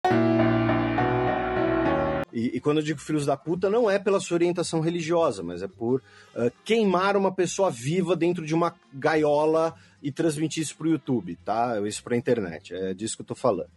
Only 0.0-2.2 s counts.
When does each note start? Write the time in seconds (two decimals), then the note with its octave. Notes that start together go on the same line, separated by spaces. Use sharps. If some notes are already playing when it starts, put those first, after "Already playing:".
0.04 F#4
0.10 A#2 E4
0.39 A#1
0.69 A#1
0.98 B2 F#4
1.27 B1 F#4
1.56 B1 E4
1.85 D#2 C#4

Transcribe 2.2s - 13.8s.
E, e quando eu digo filhos da puta, não é pela sua orientação religiosa, mas é por uh, queimar uma pessoa viva dentro de uma gaiola e transmitir isso pro YouTube, tá? Isso pra internet, é disso que eu tô falando.